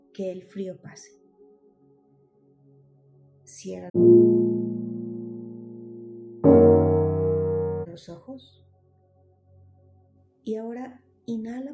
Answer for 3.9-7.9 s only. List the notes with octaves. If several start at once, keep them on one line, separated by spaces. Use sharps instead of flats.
A#2 F3 G#3
F#2 D#3 F#3 A#3 C#4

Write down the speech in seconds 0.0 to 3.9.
que el frío pase. Cierra